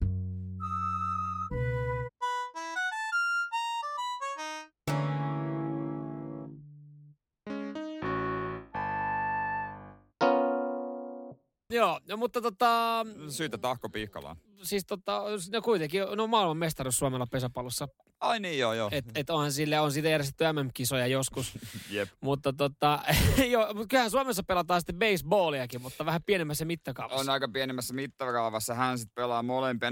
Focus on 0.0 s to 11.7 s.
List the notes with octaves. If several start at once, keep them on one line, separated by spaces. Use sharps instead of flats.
F#2
D#6 E6
C#2 B2 B4
B4
E4
F#5
A5
F6
A#5
D5
B5
C#5
D#4
A1 D3 E3 A#3 C#4
G#3 C#4
D#4
A1 C#4 F#4
G1 G#5 A5 B5
B3 C#4 F4 A#4